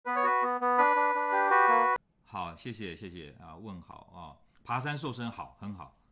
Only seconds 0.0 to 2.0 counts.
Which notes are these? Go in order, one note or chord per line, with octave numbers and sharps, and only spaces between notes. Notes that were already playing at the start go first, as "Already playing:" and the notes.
B3 B4
C#5
F#4 B4
B3
B3
D4 B4
D4
D4
G4
F#4 B4
A#3